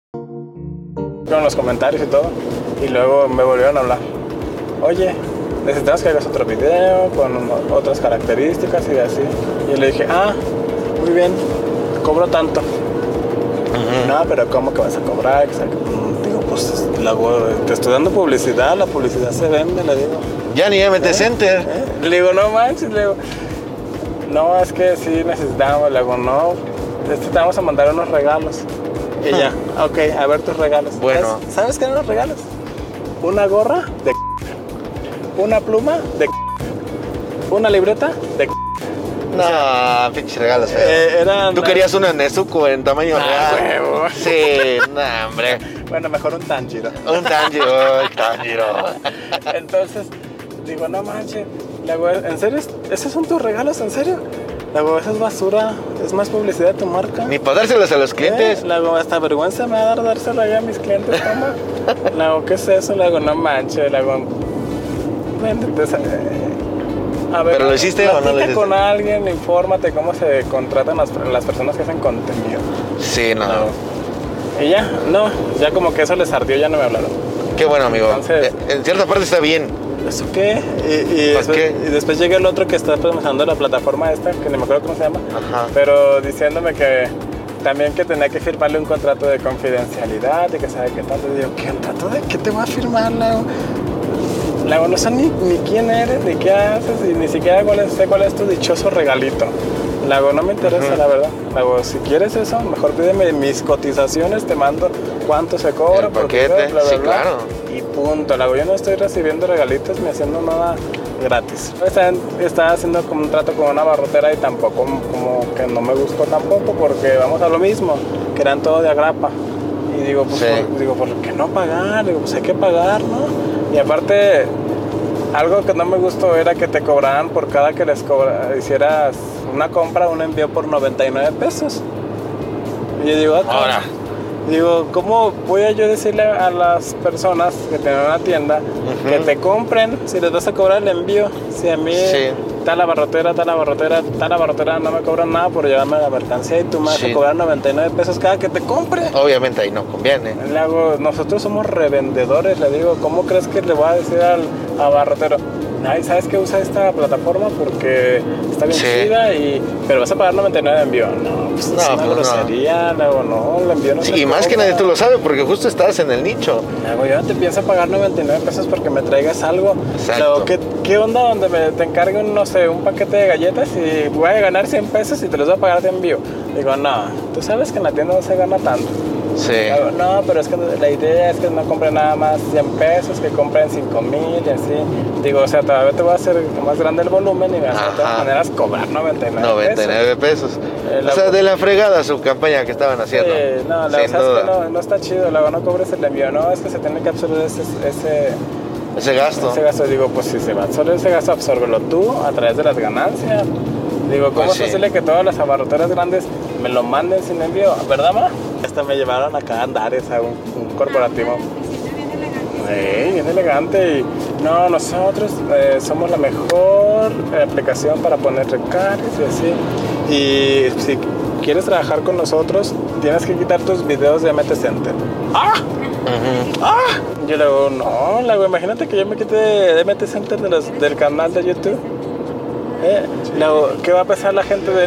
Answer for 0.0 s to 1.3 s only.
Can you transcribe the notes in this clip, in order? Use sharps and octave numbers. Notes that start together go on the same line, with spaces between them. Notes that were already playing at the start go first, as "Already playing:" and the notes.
D3 A#3 F4 A#4
D2 D3 F3
D2 D3 G3 D4 A#4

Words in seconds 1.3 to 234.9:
con los comentarios y todo. Y luego me volvieron a hablar. Oye, necesitamos que hagas otro video con otras características y así. Y yo le dije, ah, muy bien, cobro tanto. No, pero ¿cómo que vas a cobrar? Digo, pues la te estoy dando publicidad, la publicidad se vende, le digo. Ya ni MT Center. Le digo, no manches, le digo, no, es que sí necesitamos, le digo, no, te vamos a mandar unos regalos. Y ya, ok, a ver tus regalos. Bueno. ¿Sabes, ¿Sabes qué eran los regalos? Una gorra de una pluma de una libreta de No, pinches regalos. feos. Eh, eran- Tú querías una Nezuko en tamaño Ah, real. huevo. Sí, no, hombre. Bueno, mejor un Tanjiro. Un Tanjiro, Tanjiro. Entonces, digo, no manches. Le hago, ¿en serio? ¿Esos son tus regalos? ¿En serio? Le hago, esa es basura, es más publicidad de tu marca. Ni para dárselas a los clientes. Eh, Le hago, hasta vergüenza me va a dar dárselo allá a mis clientes, toma. Le hago, ¿qué es eso? Le hago, no manches, véndete esa- eh, A ver, ¿Pero lo hiciste o no lo hiciste? con alguien, infórmate cómo se contratan las, las personas que hacen contenido. Sí, no. Y ya, no, ya como que eso les ardió, ya no me hablaron. Qué bueno, amigo. Entonces- Eh, en cierta parte está bien. ¿Eso qué? Y, y ¿Pues después, qué? y después llega el otro que está promocionando la plataforma esta, que ni me acuerdo cómo se llama, Ajá. pero diciéndome que también que tenía que firmarle un contrato de confidencialidad y que sabe qué tanto. Digo, ¿qué contrato de qué te voy a firmar, Lago? Lago, no sé ni, ni quién eres, ni qué haces, y ni siquiera cuál es, sé cuál es tu dichoso regalito. Lago, no me interesa, la verdad. Lago, si quieres eso, mejor pídeme mis cotizaciones, te mando cuánto se cobra. El por video, bla, bla, sí, bla. claro. Y punto. Lago, yo no estoy recibiendo regalitos ni haciendo nada gratis. Estaba, estaba haciendo como un trato con una barrotera y tampoco, como que no me gustó tampoco porque vamos a lo mismo, que eran todo de agrapa. Y digo, pues, Sí. por, digo, ¿por qué no pagar? Digo, pues hay que pagar, ¿no? Y aparte, algo que no me gustó era que te cobraran por cada que les cobra, hicieras una compra, un envío por 99 pesos. Y yo digo, ah. Ahora. Digo, ¿cómo voy a yo decirle a las personas que tienen una tienda que te compren si les vas a cobrar el envío? Si a mí Sí. tal abarrotera, tal abarrotera, tal abarrotera no me cobran nada por llevarme la mercancía y tú me vas Sí. a cobrar 99 pesos cada que te compre. Obviamente ahí no conviene. Le hago, nosotros somos revendedores, le digo, ¿cómo crees que le voy a decir al abarrotero? Ay, ¿sabes que usa esta plataforma? Porque está bien Sí. chida y... Pero vas a pagar 99 de envío. No, pues No, es una pues no. grosería, no, el envío no Sí, se y más que cobra". nadie tú lo sabes porque justo estás en el nicho. Hago, yo no te pienso pagar 99 pesos porque me traigas algo. Exacto. ¿qué, ¿qué onda donde me, te encarguen, no sé, un paquete de galletas y voy a ganar 100 pesos y te los voy a pagar de envío? Digo, no, tú sabes que en la tienda no se gana tanto. Sí. No, pero es que la idea es que no compren nada más 100 pesos, que compren 5 mil y así. Digo, o sea, todavía te voy a hacer más grande el volumen y me vas a de todas maneras cobrar 99 99 pesos. Eh, O sea, de la fregada su campaña que estaban haciendo. Sí, no, la verdad es que no, no está chido, luego no cobres el envío, no, es que se tiene que absorber ese, ese, Ese gasto. ese gasto. Digo, pues si se va a absorber ese gasto, absórbelo tú a través de las ganancias. Digo, ¿cómo Pues es sí. posible que todas las abarroteras grandes me lo manden sin envío? ¿Verdad, ma? Hasta me llevaron acá a Andares a un, un corporativo. Sí, bien elegante y no, nosotros eh, somos la mejor aplicación para poner recargas y así. Y si quieres trabajar con nosotros, tienes que quitar tus videos de MT Center. ¡Ah! ¡Ah! Yo le digo, no, le digo, imagínate que yo me quite de MT Center de los- del canal de YouTube. Eh, digo, ¿Qué va a pensar la gente de